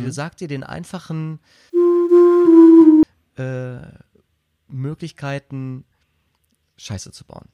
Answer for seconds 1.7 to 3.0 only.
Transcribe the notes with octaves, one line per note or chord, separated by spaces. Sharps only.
F4
F4
E4
D#4